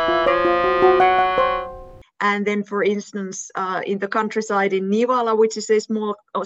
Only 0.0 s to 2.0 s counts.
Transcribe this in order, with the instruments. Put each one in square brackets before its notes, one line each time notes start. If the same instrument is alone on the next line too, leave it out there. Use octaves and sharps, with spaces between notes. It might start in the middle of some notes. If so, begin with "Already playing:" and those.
Already playing: [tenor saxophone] E3
[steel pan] F4
[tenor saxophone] F3 [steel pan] C#5
[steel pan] F4
F#4
F#4
[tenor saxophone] F#3 [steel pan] F#5
[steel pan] F#5
C5